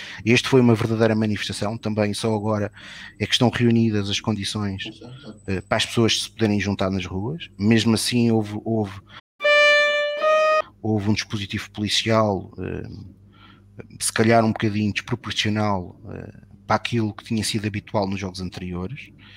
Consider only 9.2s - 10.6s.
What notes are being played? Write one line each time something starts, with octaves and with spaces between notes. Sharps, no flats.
D5
D#5